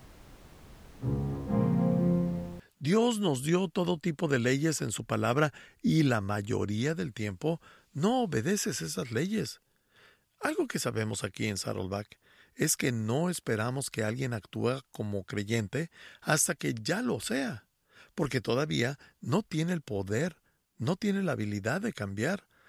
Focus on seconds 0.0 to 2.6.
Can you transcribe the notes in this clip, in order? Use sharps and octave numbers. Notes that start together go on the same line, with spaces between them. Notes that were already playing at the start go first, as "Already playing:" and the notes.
G1 C#2 G#2
A#2 C#3 F3 G#3 A#3 C4
F2 F3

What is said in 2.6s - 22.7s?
Dios nos dio todo tipo de leyes en su palabra y la mayoría del tiempo no obedeces esas leyes. Algo que sabemos aquí en Saddleback es que no esperamos que alguien actúe como creyente hasta que ya lo sea, porque todavía no tiene el poder, no tiene la habilidad de cambiar,